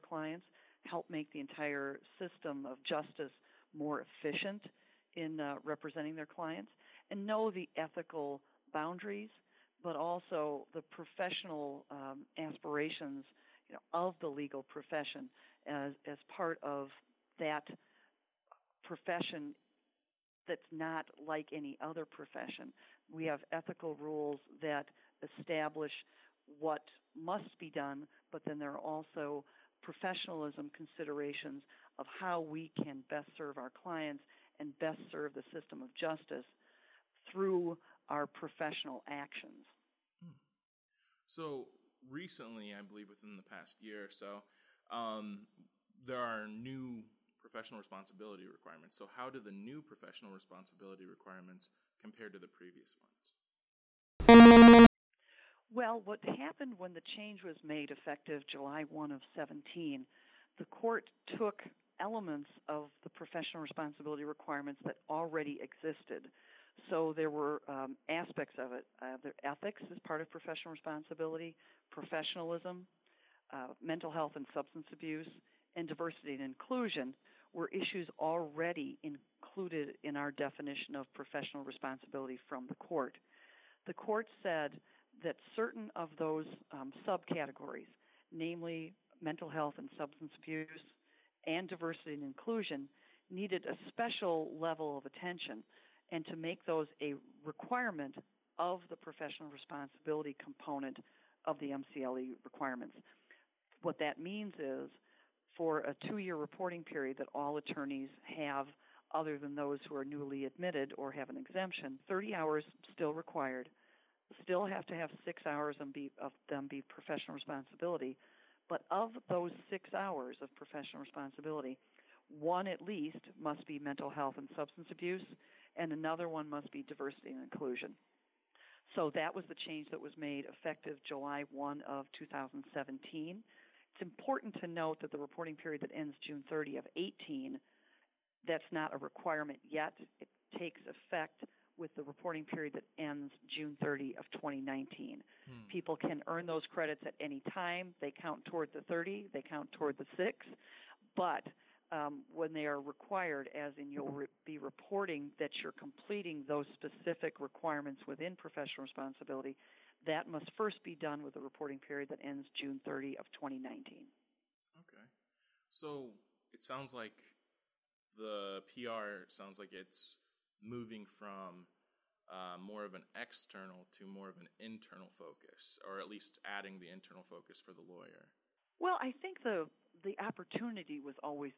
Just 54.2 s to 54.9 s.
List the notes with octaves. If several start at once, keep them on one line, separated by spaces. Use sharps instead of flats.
A#3